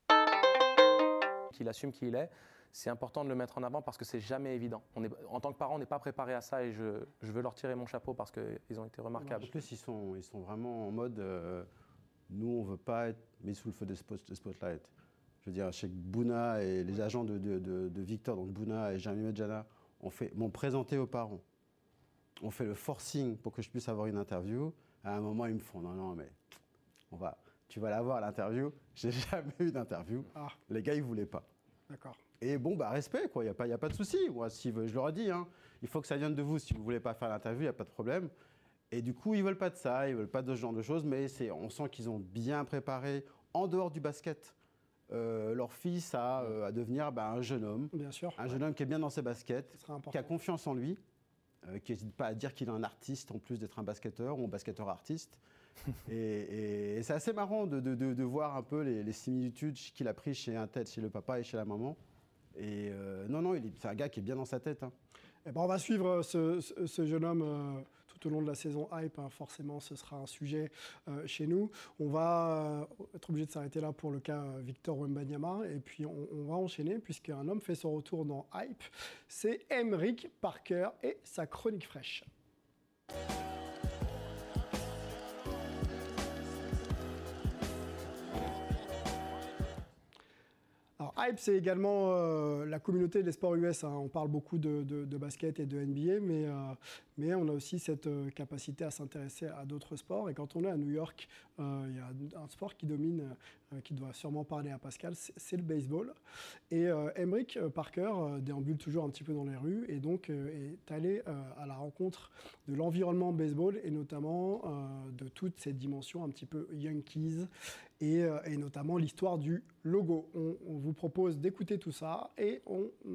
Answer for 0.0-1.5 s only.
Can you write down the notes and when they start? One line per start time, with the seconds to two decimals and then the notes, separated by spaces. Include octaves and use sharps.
0.10 D#4 A4
0.27 A4
0.32 G3
0.43 C5
0.55 C4
0.60 C5
0.77 D#3 C5
0.99 D#4
1.22 G3